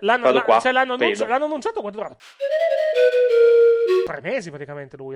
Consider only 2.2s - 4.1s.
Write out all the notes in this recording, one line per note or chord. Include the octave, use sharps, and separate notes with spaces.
C#5
D#5
E5
C#5
D#5
B4
B4
A#4
F#4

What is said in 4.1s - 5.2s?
Tre mesi praticamente lui.